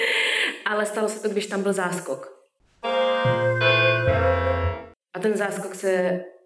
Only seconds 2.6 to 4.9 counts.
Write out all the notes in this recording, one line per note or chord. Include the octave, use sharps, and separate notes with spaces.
G#3 A#3 C5
A#2
E3 A3 B4
F2 C#3 E3 A#3